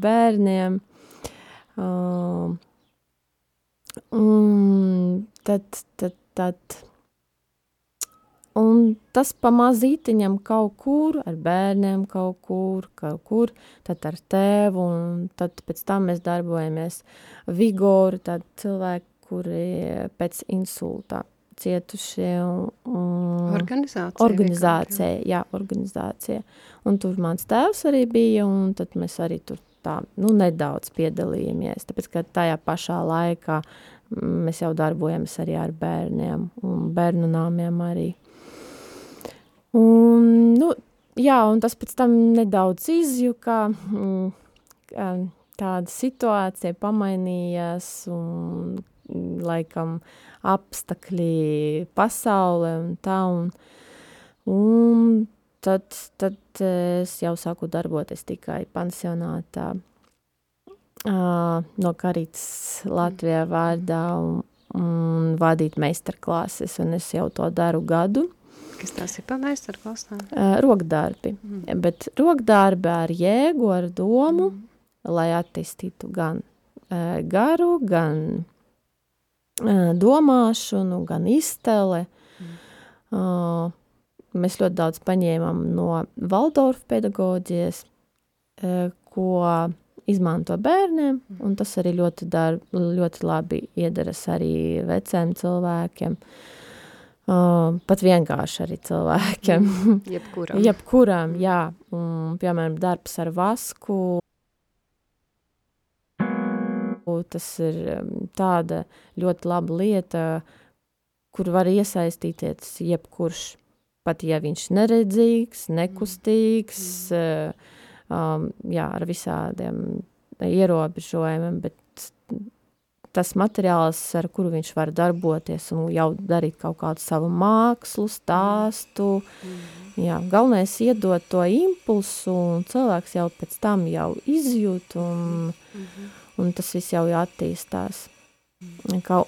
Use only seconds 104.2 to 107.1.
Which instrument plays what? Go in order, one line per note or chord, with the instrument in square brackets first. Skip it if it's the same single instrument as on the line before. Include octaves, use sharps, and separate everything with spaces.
[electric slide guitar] F#3 G#3 A#3 B3